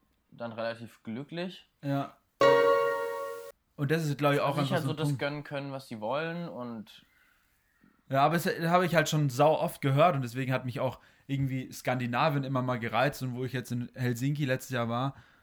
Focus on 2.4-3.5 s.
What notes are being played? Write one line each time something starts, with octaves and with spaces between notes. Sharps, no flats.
A#4 C#5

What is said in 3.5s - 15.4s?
Und das ist, glaube ich, auch einfach halt so das Punkt. gönnen können, was sie wollen und Ja, aber das habe ich halt schon sau oft gehört und deswegen hat mich auch irgendwie Skandinavien immer mal gereizt und wo ich jetzt in Helsinki letztes Jahr war